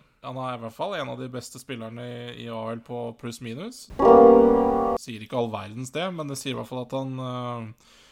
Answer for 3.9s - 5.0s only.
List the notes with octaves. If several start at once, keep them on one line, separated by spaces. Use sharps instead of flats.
G3 A#3 B3 C#4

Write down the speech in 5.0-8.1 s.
Sier ikke all verdens det, men det sier i hvert fall at han øh,